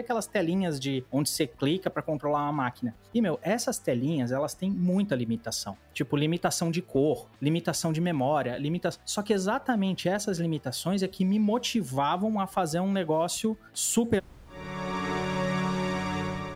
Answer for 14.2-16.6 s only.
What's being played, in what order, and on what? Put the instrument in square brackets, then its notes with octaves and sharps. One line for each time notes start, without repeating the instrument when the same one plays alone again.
[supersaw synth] F#2 D3 F#3 C#5 A#5 D6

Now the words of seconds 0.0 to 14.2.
aquelas telinhas de onde você clica para controlar uma máquina. E meu, essas telinhas, elas têm muita limitação. Tipo, limitação de cor, limitação de memória, limitação. Só que exatamente essas limitações é que me motivavam a fazer um negócio super